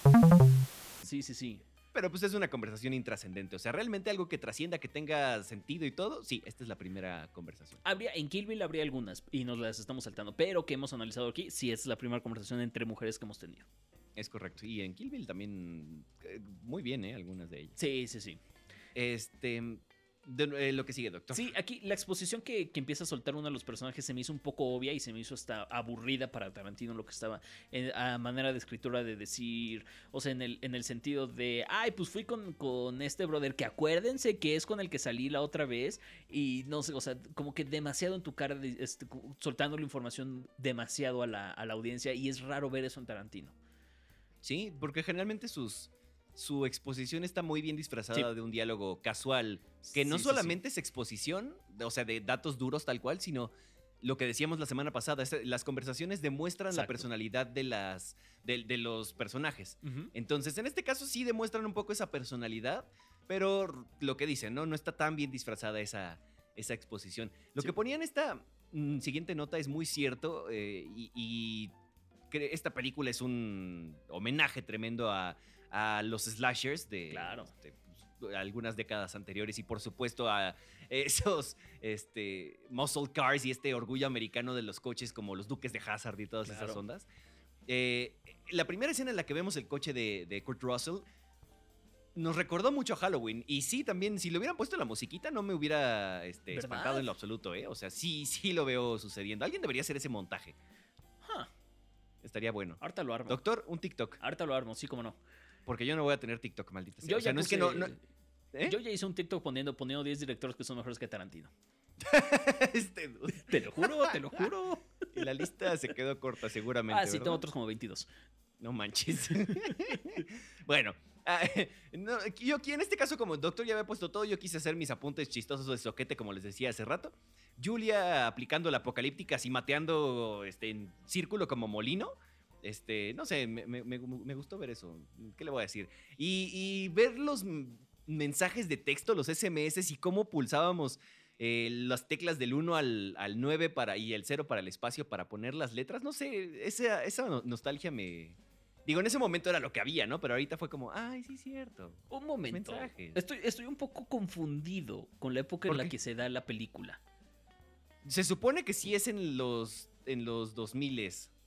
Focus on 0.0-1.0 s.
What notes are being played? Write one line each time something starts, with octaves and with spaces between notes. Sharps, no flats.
C#3
A#3
E3
F3
C3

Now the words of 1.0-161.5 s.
Sí, sí, sí. Pero pues es una conversación intrascendente. O sea, realmente algo que trascienda, que tenga sentido y todo. Sí, esta es la primera conversación. Habría, en Kill Bill habría algunas y nos las estamos saltando, pero que hemos analizado aquí, sí es la primera conversación entre mujeres que hemos tenido. Es correcto. Y en Kill Bill también, eh, muy bien, ¿eh? Algunas de ellas. Sí, sí, sí. Este, de- eh, lo que sigue, doctor. Sí, aquí la exposición que, que empieza a soltar uno de los personajes se me hizo un poco obvia y se me hizo hasta aburrida para Tarantino lo que estaba en- a manera de escritura de decir, o sea, en el, en el sentido de, ay, pues fui con, con este brother que acuérdense que es con el que salí la otra vez y no sé, o sea, como que demasiado en tu cara, de- este, soltando la información demasiado a la, a la audiencia y es raro ver eso en Tarantino. Sí, porque generalmente sus, su exposición está muy bien disfrazada Sí. de un diálogo casual, que no Sí, sí, solamente es exposición, o sea, de datos duros tal cual, sino lo que decíamos la semana pasada, es- las conversaciones demuestran la personalidad de, las, de, de los personajes. Entonces, en este caso sí demuestran un poco esa personalidad, pero lo que dicen, ¿no? No está tan bien disfrazada esa, esa exposición. Lo que ponía en esta mm, siguiente nota es muy cierto eh, y, y esta película es un homenaje tremendo a, a los slashers de Claro. este, pues, algunas décadas anteriores y por supuesto a esos este, muscle cars y este orgullo americano de los coches como los duques de Hazard y todas esas ondas. Eh, la primera escena en la que vemos el coche de, de Kurt Russell nos recordó mucho a Halloween. Y sí, también, si le hubieran puesto la musiquita, no me hubiera este, espantado en lo absoluto, ¿eh? O sea, sí, sí lo veo sucediendo. Alguien debería hacer ese montaje. Huh, Estaría bueno. ahorita lo armo. Doctor, un TikTok. Ahorita lo armo, sí, como no. Porque yo no voy a tener TikTok, maldita sea. Yo o sea, ya no es que no. ¿eh? Yo ya hice un TikTok poniendo, poniendo 10 directores que son mejores que Tarantino. Este. Te lo juro, te lo juro. y la lista se quedó corta, seguramente. Ah, sí, ¿verdad? tengo otros como 22. No manches. bueno, Ah, no, yo aquí en este caso, como el doctor ya había puesto todo, yo quise hacer mis apuntes chistosos de soquete, como les decía hace rato. Julia aplicando la apocalíptica, así mateando este, en círculo como molino. Este, no sé, me, me- me- me gustó ver eso. ¿Qué le voy a decir? Y, y ver los mensajes de texto, los SMS y cómo pulsábamos eh, las teclas del 1 al, al 9 para, y el 0 para el espacio para poner las letras. No sé, esa, esa no- nostalgia me... Digo, en ese momento era lo que había, ¿no? Pero ahorita fue como, ay, sí, cierto. Un momento. Mensajes. Estoy, estoy un poco confundido con la época en ¿Por la qué? que se da la película. Se supone que sí es en los, en los 2000